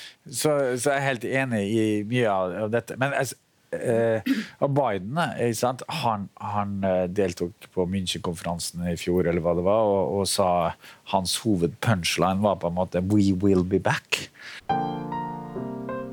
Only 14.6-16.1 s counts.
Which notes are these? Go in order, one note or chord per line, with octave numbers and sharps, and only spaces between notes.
D3 F3 A#3 G5
A#5
C3 G3 A#3
C5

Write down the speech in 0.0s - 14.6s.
så, så, jeg er helt enig i mye av dette. Men altså, eh, Biden han, han, eh, deltok på München-konferansen i fjor eller hva det var, og, og sa hans hovedpunchline var på en måte 'We will be back'